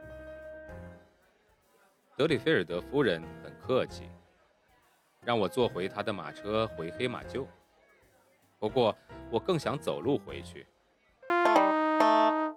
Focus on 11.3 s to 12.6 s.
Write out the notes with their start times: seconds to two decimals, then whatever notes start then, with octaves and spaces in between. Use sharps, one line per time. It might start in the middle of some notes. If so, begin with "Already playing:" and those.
Already playing: F4
11.45 A3
11.55 G3 D#4
12.00 A3